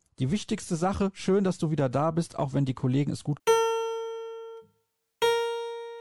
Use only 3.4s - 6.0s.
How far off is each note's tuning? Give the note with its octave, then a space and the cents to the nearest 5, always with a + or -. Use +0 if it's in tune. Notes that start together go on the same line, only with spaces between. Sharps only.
A#4 -45
A#4 +0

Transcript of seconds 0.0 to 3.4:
Die wichtigste Sache, schön, dass du wieder da bist, auch wenn die Kollegen es gut